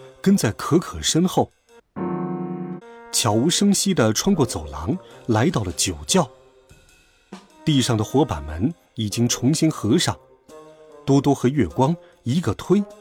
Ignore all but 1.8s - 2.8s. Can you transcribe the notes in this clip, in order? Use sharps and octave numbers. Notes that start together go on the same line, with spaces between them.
D#3 F3 F#3 C4 A4